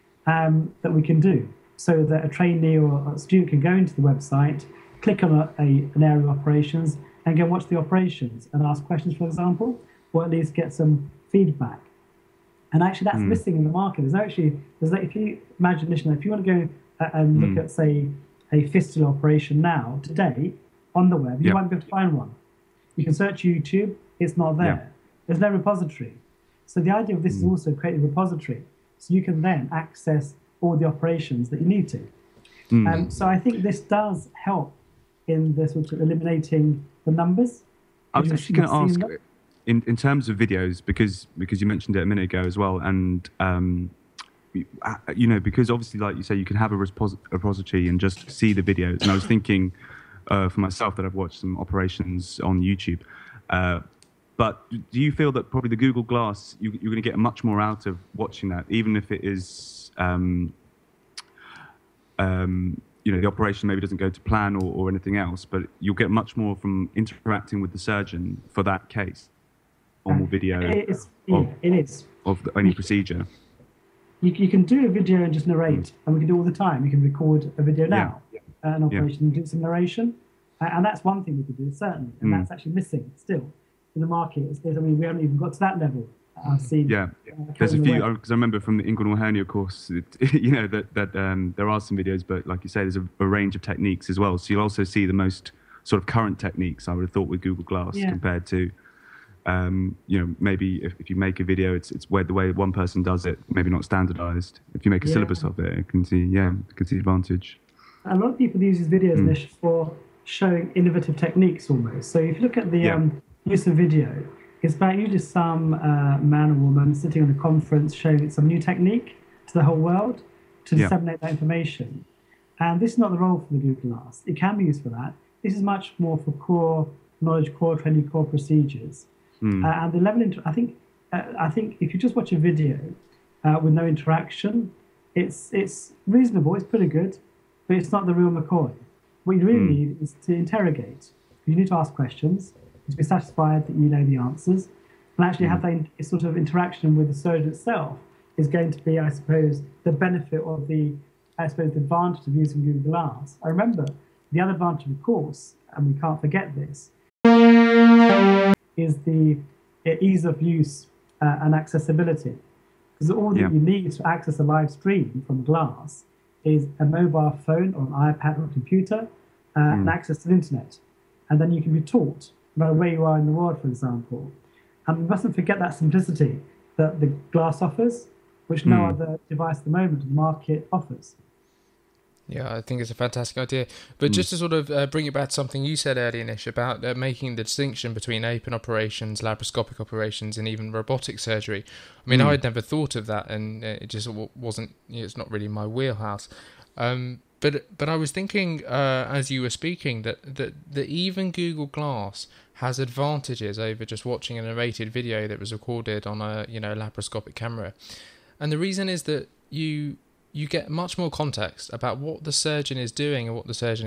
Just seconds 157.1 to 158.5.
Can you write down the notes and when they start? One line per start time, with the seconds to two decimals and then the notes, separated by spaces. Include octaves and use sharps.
157.25 A#3
158.00 A#3
158.09 G3